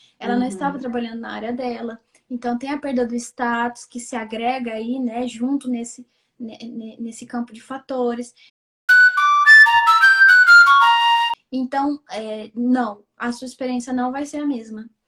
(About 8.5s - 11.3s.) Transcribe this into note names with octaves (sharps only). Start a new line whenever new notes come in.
F#6
D6
A6
A#5
E6
G6
F#6
F6
C#6
A#5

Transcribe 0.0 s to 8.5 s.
Ela não Uhum. estava trabalhando na área dela, então tem a perda do status que se agrega aí, né? Junto nesse, ne- ne- nesse campo de fatores.